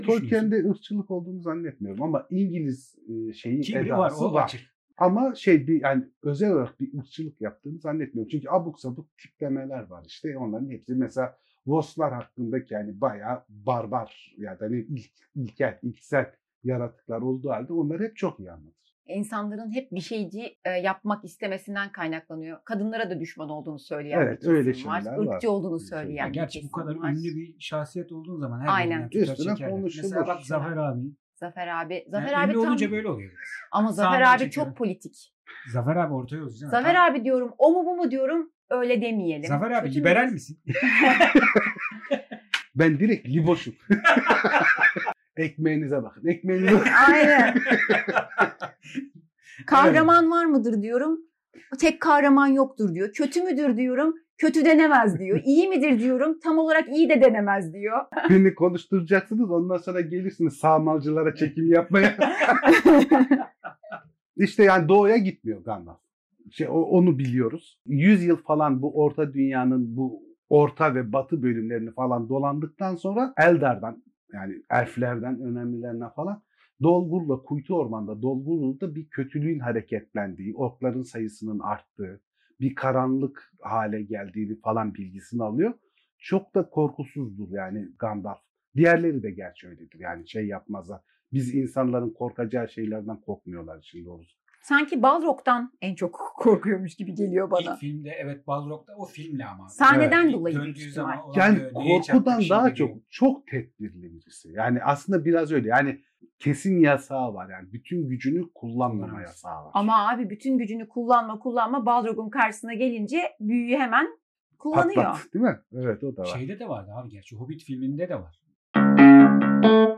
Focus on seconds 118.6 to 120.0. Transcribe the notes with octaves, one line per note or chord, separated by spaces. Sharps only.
C#2
C#3
C#2
C#2
A3